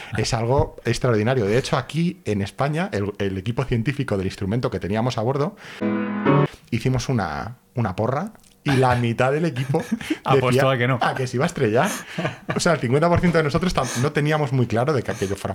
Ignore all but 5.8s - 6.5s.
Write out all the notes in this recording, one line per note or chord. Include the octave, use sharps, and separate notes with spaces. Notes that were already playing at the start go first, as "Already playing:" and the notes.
Already playing: A2 G#3 B3
D3 F#3 C#4 G#4